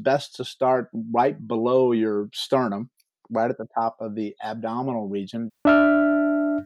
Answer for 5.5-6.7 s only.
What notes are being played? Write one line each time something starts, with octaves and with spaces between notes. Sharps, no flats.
D4 E5 F6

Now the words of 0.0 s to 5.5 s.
best to start right below your sternum, right at the top of the abdominal region,